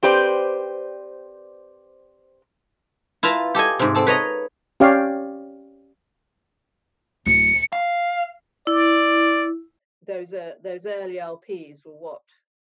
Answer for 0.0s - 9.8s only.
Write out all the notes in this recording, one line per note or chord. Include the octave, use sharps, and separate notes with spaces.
C4 G4 B4 C5 D5
E4 F4 B4 A5 A#5
G4 A4 D#5 G#5
G#2 C3
C4 A4 A5
B4 C#5 D#5 A#5
C#4 G4 C#5 D5 F5
D1 C#7
F5
E4 D5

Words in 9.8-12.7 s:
those uh, those early lps were what